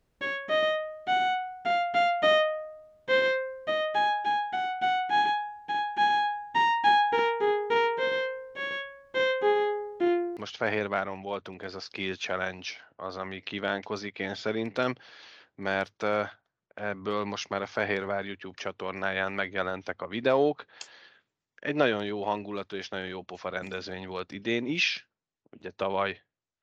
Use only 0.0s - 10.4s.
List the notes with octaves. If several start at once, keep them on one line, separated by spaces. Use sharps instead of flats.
C#5
D#5
F#5
F5
F5
D#5
C5
D#5
G#5
G#5
F#5
F#5
G#5
G#5
G#5
A#5
G#5
A#4
G#4
A#4
C5
C#5
C5
G#4
F4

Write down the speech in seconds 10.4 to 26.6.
most Fehérváron voltunk, ez a Skill Challenge az, ami kívánkozik én szerintem, mert ebből most már a Fehérvár YouTube csatornáján megjelentek a videók. Egy nagyon jó hangulatú és nagyon jó pofa rendezvény volt idén is. Ugye tavaly,